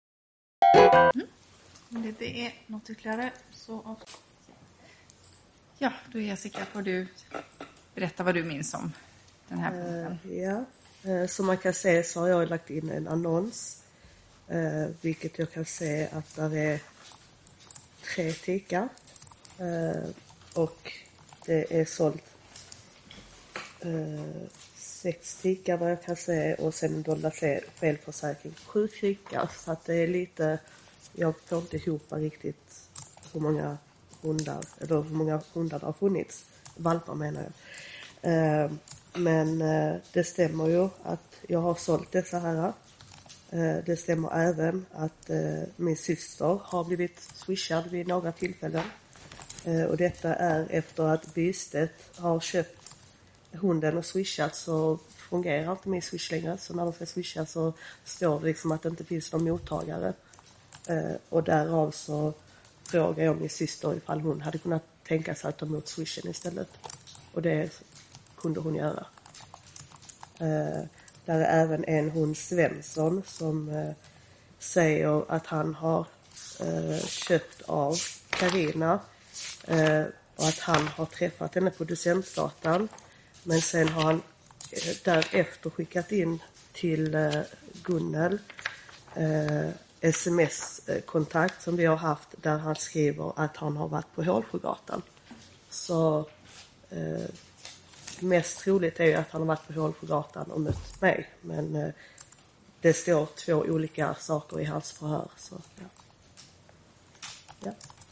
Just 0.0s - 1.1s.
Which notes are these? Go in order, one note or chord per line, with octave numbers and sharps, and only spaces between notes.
F5 G5
F#3 G#4 B4
E2 C5 B5 G6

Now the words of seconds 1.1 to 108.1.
Om det inte är något ytterligare så... Ja, då Jessica får du berätta vad du minns om den här punkten. Eh, ja. Eh, som man kan se så har jag lagt in en annons. Eh, vilket jag kan se att där är tre tikar. Och det är sålt sex tikar vad jag kan se och sen dolda felförsäkring sju tikar. Så att det är lite, jag får inte ihop riktigt hur många hundar, eller hur många hundar det har funnits. Valpar menar jag. Eh, men eh, det stämmer ju att jag har sålt dessa här. Eh, det stämmer även att eh, min syster har blivit swishad vid några tillfällen. Eh, och detta är efter att Bystedt har köpt hunden och swishat så fungerar inte min swish längre. Så när de ska swisha så står det liksom att det inte finns någon mottagare. Eh, och därav så frågade jag min syster ifall hon hade kunnat tänka sig att ta emot swishen istället. Och det kunde hon göra. Eh, där är även en hund Svensson som eh, säger att han har eh, köpt av Karina eh, och att han har träffat henne på Docentgatan. Men sen har han eh, därefter skickat in till eh, Gunnel eh, sms-kontakt som vi har haft där han skriver att han har varit på Hålsjögatan. Så eh, mest troligt är ju att han har varit på Hålsjögatan och mött mig. Men eh, det står två olika saker i hans förhör. Så, ja. ja,